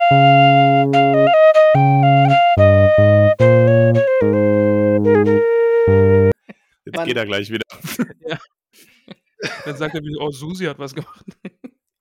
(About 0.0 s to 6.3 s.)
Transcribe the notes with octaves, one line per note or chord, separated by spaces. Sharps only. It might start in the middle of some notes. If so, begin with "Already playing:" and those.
Already playing: F5
C#3
F5
D#5
F5
D#5
D#5
C#3 G5
F5
G5
F5
G2 D#5
G#2
A#2 C5
C#5
C#5
C5
G#2 A#4
C5
A#4
G#4
A#4
G2